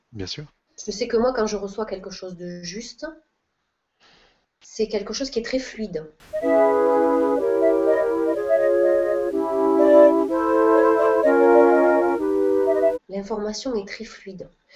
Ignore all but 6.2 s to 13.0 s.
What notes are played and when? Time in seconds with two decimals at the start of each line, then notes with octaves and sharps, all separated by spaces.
6.33 D#5
6.41 C#4 E4 G#4 B4 E5
7.37 E4 G4 A#4 C#5 D5
7.61 E5
7.86 D#5
8.25 D#5
8.33 F4 G#4 C#5 D5
8.48 E5
8.58 D#5
8.82 D#5
9.30 C#4 E4 G4
9.78 D5
10.27 E4 A4 C5
10.75 C#5
10.98 D5
11.22 C#4 F4 A#4 C#5 D#5
11.39 C#5
11.54 D5
11.70 D#5
12.18 D#4 G4 B4
12.67 E5
12.75 D#5
12.82 E5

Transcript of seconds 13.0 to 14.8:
L'information est très fluide.